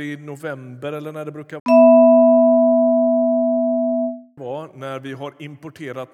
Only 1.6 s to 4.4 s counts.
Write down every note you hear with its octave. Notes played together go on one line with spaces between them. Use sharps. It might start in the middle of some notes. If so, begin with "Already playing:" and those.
B3 E5